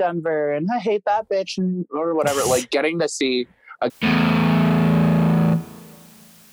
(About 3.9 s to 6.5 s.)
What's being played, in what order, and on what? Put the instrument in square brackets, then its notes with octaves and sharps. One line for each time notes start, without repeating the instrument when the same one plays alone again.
[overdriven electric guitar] E2 A2